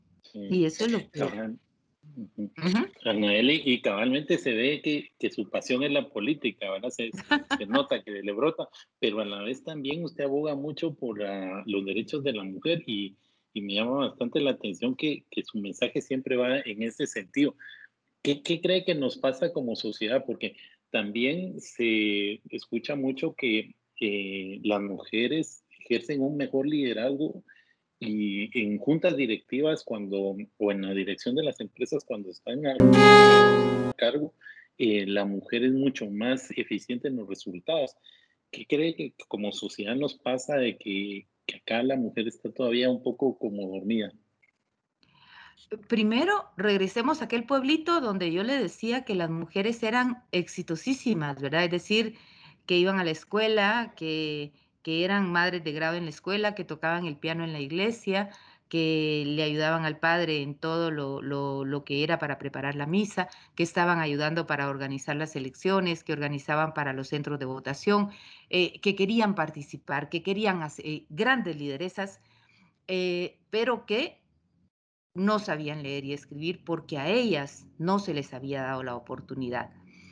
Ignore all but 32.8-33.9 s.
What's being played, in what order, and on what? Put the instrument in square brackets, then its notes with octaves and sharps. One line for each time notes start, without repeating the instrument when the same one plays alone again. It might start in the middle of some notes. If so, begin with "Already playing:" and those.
Already playing: [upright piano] B2 G3 C4
[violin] G#4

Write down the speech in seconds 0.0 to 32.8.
Y eso es lo que... y cabalmente se ve que, que, su pasión es la política, ¿verdad? Se, se, nota que le brota, pero a la vez también usted aboga mucho por los derechos de la mujer y, y, me llama bastante la atención que, que, su mensaje siempre va en ese sentido. ¿Qué, ¿Qué, cree que nos pasa como sociedad? Porque también se escucha mucho que, las mujeres ejercen un mejor liderazgo y en juntas directivas cuando, o en la dirección de las empresas cuando están a